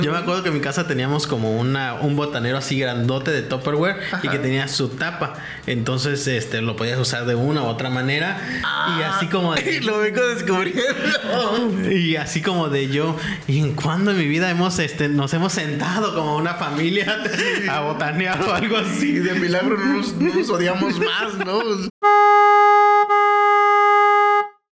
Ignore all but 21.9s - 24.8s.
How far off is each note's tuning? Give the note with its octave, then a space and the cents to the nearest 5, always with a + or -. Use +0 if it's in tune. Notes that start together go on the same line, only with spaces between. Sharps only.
G#4 -10
G#4 -15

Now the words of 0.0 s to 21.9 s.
Yo me acuerdo que en mi casa teníamos como una, un botanero así grandote de Tupperware y que tenía su tapa. Entonces, este, lo podías usar de una u otra manera. y así como de. Lo vengo descubriendo. Y así como de yo, ¿y en cuándo en mi vida hemos, este, nos hemos sentado como una familia a botanear o algo Y así? de milagro no nos, no nos odiamos más, ¿no?